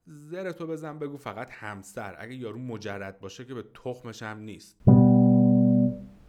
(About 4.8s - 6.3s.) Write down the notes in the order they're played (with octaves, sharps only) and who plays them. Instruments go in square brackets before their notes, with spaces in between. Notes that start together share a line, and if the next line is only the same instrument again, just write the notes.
[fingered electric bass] B2 G3 B3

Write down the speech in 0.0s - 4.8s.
زر تو بزن بگو فقط همسر. اگه یارو مجرد باشه که به تخمش هم نیست.